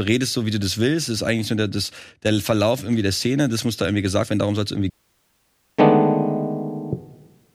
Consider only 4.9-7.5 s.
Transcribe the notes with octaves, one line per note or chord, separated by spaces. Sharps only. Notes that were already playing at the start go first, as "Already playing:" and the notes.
D3 D#3 G#3 A3 B3 D4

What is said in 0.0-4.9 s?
redest so, wie du das willst, das ist eigentlich nur der, das, der Verlauf irgendwie der Szene, das muss da irgendwie gesagt werden, darum soll es irgendwie